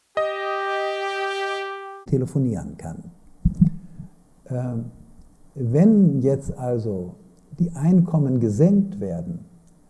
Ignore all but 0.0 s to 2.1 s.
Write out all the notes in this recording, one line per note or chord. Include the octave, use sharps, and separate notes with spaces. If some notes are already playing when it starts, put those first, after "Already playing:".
G4 D#5